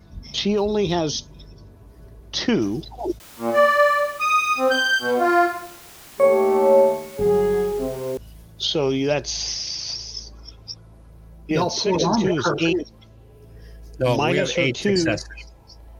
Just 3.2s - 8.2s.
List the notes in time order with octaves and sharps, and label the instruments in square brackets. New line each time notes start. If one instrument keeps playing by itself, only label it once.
[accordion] A#2
D5
D#6
C4
G6
B2
F4
[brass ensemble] D#2 A3 G4 [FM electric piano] C#5
[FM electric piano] G1 [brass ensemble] F#3 G#4
[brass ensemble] C3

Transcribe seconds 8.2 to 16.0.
So you, that's yeah, Y'all six and two is eight. No, we Minus have her eight two. successes.